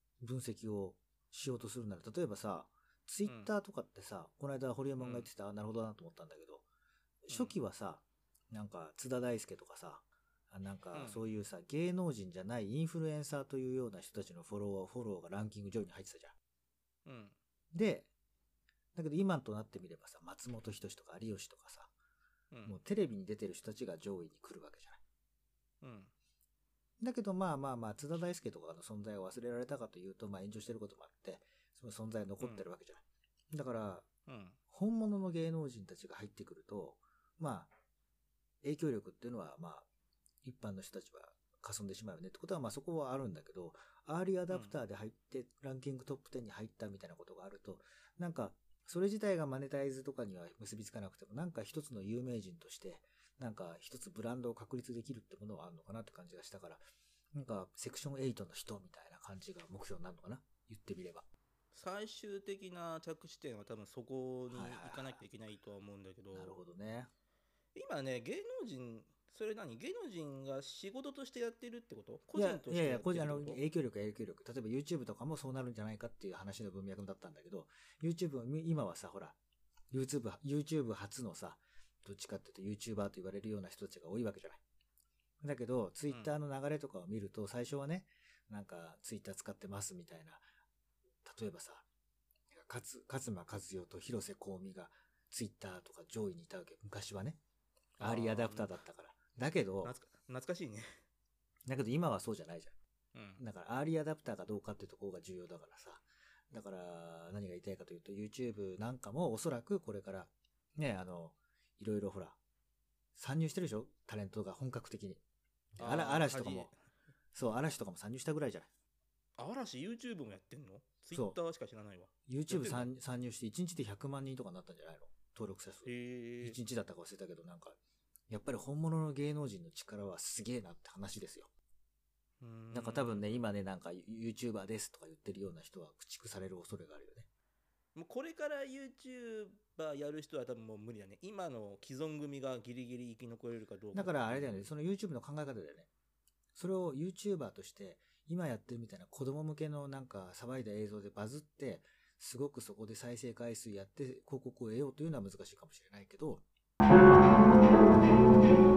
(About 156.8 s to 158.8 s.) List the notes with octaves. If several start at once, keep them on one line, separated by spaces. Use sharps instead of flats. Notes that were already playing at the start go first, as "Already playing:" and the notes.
Already playing: C#2
C#3 F#3
C#2
B2 A3
G#2
F#3 A3 E4 G#4
B1
B2 A3
G#2
F#3 C#4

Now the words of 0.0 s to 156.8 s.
分析をしようとするなら、例えばさ、ツイッターとかってさ、この間堀山が言ってた、あなるほどなと思ったんだけど、初期はさ、なんか津田大介とかさ、あなんかうん。そういうさ、芸能人じゃないインフルエンサーというような人たちのフォロワー、フォローがランキング上位に入ってたじゃん。うん。で、だけど今となってみればさ、松本人志とか有吉とかさ、うん。もうテレビに出てる人たちが上位に来るわけじゃない。うん。だけどまあまあまあ、津田大介とかの存在を忘れられたかというと、まあ炎上してることもあって、その存在は残ってるわけじゃない。だから、うん。本物の芸能人たちが入ってくると、まあ、影響力っていうのはまあ、一般の人たちは霞んでしまうよね。ってことはまあそこはあるんだけど、アーリーアダプターで入って、ランキングトップ10に入ったみたいなことがあると、なんか、それ自体がマネタイズとかには結びつかなくても、なんか一つの有名人として、なんか一つブランドを確立できるってものはあるのかなって感じがしたから、なんかセクション8の人みたいな感じが目標になるのかな。言ってみれば。最終的な着地点は多分そこに行かなきゃいけないとは思うんだけど,、なるほどね。今ね芸能人それ何？芸能人が仕事としてやってるってこと？個人としいやいや、個人あの、影響力影響力。例えば YouTube とかもそうなるんじゃないかっていう話の文脈だったんだけど、YouTube 今はさ、ほら、YouTube、YouTube 初のさ、どっちかっていうと YouTuber と言われるような人たちが多いわけじゃない。だけど、Twitter の流れとかを見ると、最初はね、なんか Twitter 使ってますみたいな、例えばさ、勝勝間和代と広瀬香美が Twitter とか上位にいたわけ。昔はね。アーリーアダプターだったから。だけど、懐か懐かしいねだけど今はそうじゃないじゃん。うん。だから、アーリーアダプターかどうかってところが重要だからさ。だから、何が言いたいかというと、YouTube なんかもおそらくこれから、ね、あの、いろいろほら、参入してるでしょ？タレントが本格的に。であらあー嵐とかも、そう、嵐とかも参入したぐらいじゃない？嵐 YouTube もやってんの？そう ?Twitter しか知らないわ。YouTube や参参入して1日で100万人とかになったんじゃないの？登録者数。へえ1。日だったか忘れたけど、なんか、やっぱり本物の芸能人の力はすげえなって話ですよ。ななんか多分ね、今ね、なんか YouTuber ですとか言ってるような人は駆逐される恐れがあるよね。もうこれから YouTuber やる人は多分もう無理だね。今の既存組がギリギリ生き残れるかどうか。だからあれだよね、その YouTube の考え方だよね。それを YouTuber として、今やってるみたいな子供向けのなんか騒いだ映像でバズって、すごくそこで再生回数やって広告を得ようというのは難しいかもしれないけど、